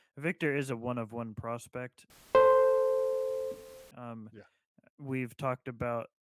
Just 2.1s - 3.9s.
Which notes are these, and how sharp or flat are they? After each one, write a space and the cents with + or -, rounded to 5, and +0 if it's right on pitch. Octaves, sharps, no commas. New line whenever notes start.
A4 +0 C5 +0